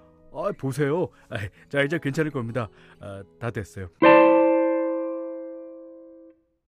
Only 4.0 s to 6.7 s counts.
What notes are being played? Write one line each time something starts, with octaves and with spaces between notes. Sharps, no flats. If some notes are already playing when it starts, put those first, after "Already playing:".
E4 C5 D5 A5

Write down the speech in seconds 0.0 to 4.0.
아, 보세요. 아, 자, 이제 괜찮을 겁니다. 아, 다 됐어요.